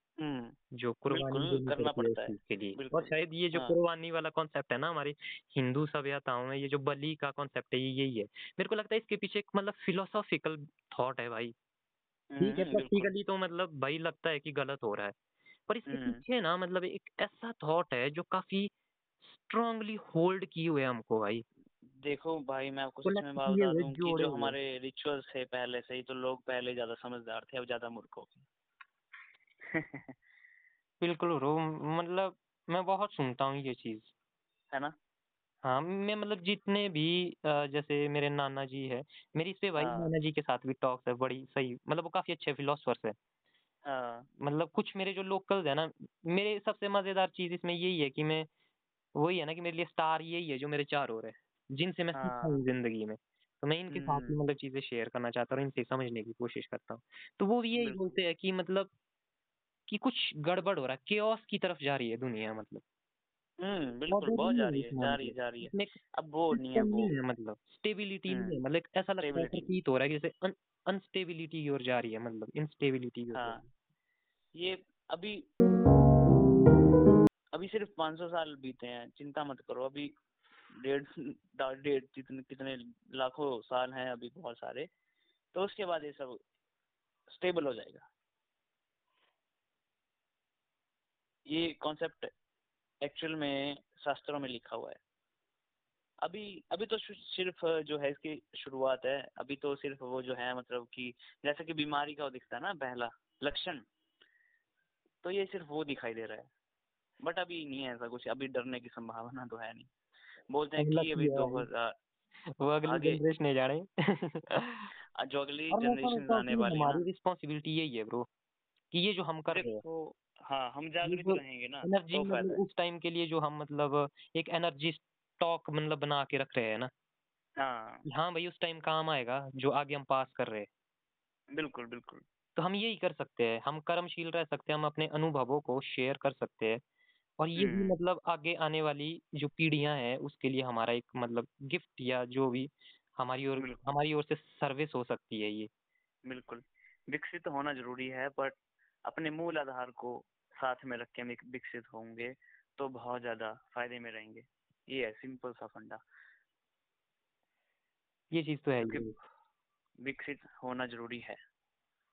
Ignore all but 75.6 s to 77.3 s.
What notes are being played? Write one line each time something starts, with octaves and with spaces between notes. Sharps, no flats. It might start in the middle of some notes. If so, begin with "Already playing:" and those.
Already playing: F#3 A#3
C#2
C3 E3 G3
D#2 A#4
B4
D#3 G#3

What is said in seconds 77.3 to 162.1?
अभी सिर्फ़ 500 साल बीते हैं चिंता मत करो। अभी डेढ़ डेढ़ कितने लाखों साल हैं अभी बहुत सारे तो उसके बाद ये सब स्टेबल हो जाएगा। ये कॉन्सेप्ट एक्चुअल में शास्त्रों में लिखा हुआ है। अभी अभी तो सिर्फ़ जो है इसकी शुरुआत है अभी तो सिर्फ़ वो जो है मतलब कि जैसे कि बीमारी का वो दिखता है ना पहला लक्षण तो ये सिर्फ़ वो दिखाई दे रहा है। बट अभी नहीं है ऐसा कुछ अभी डरने की संभावना तो है नहीं। बोलते हैं कि अभी दो हज़ार वो अगली जनरेशन है जाने जो अगली जनरेशन आने वाली है हमारी रिस्पॉन्सिबिलिटी यही है ब्रो कि ये जो हम कर रहे हैं। हाँ हम जागृत रहेंगे ना एनर्जी तो मतलब उस टाइम के लिए जो हम मतलब एक एनर्जी स्टॉक मतलब बना के रख रहे हैं ना। हाँ। हाँ भाई उस टाइम काम आएगा जो आगे हम पास कर रहे हैं। बिल्कुल बिल्कुल। तो हम यही कर सकते हैं हम कर्मशील रह सकते हैं हम अपने अनुभवों को शेयर कर सकते हैं। और ये हम्म। मतलब आगे आने वाली जो पीढ़ियाँ हैं उसके लिए हमारा एक मतलब गिफ्ट या जो भी हमारी ओर हमारी ओर से सर्विस हो सकती है ये। बिल्कुल। विकसित होना ज़रूरी है बट अपने मूल आधार को साथ में रख के हम विकसित होंगे तो बहुत ज़्यादा फ़ायदे में रहेंगे। ये है सिंपल सा फंडा। ये चीज़ तो है विकसित होना ज़रूरी है।